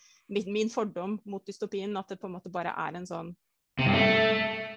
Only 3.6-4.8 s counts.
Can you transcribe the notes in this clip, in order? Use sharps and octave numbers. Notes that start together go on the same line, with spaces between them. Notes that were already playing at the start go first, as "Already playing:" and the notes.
C3
G2
A3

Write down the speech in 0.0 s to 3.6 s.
min, min fordom mot dystopien, at det på en måte bare er en sånn